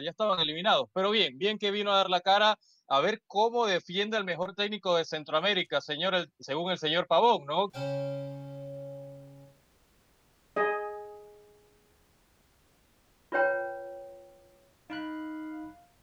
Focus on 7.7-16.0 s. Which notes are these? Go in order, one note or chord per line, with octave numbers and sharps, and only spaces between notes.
C#3 C#4 C5 G5
G#4 D#5
F4 B4 C#5 G5 A#5
D#4 F5 B5 F#6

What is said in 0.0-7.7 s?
Ya estaban eliminados. Pero bien, bien que vino a dar la cara a ver cómo defiende al mejor técnico de Centroamérica, señor, el- según el señor Pavón, ¿no?